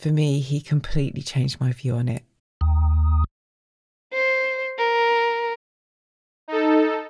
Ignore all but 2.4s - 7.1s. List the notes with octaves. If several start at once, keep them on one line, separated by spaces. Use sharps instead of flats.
D#2
C5
A#4
D#4 A4